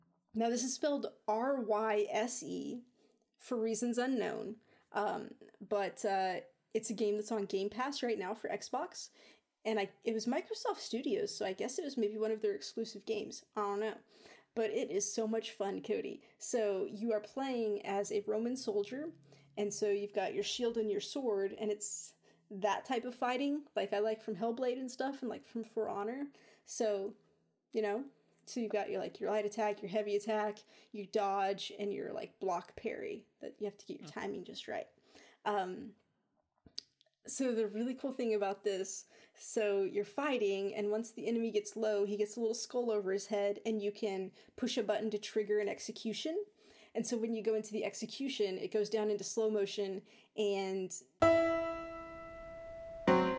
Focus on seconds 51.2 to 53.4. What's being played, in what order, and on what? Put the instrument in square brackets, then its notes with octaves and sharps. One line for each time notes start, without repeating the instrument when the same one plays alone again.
[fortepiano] E4 [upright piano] E5
[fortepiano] F#3 C4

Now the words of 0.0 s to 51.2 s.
Now, this is spelled R Y S E for reasons unknown. Um, but uh, it's a game that's on Game Pass right now for Xbox. And I it was Microsoft Studios, so I guess it was maybe one of their exclusive games. I don't know. But it is so much fun, Cody. So you are playing as a Roman soldier, and so you've got your shield and your sword, and it's that type of fighting, like I like from Hellblade and stuff, and like from For Honor. So, you know, so you've got your like your light attack, your heavy attack, your dodge, and your like block parry. That you have to get your timing just right. Um, so the really cool thing about this, so you're fighting, and once the enemy gets low, he gets a little skull over his head, and you can push a button to trigger an execution. And so when you go into the execution, it goes down into slow motion, and